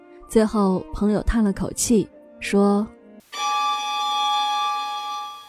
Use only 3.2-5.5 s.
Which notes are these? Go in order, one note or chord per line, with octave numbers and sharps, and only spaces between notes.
G#5 D6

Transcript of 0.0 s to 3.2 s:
最后，朋友叹了口气，说